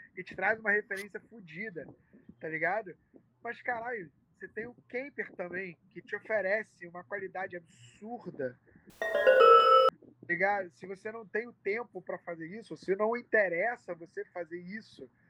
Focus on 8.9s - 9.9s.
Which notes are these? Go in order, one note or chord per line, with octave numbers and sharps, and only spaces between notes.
E5
D5
C5
A#4 E6
E6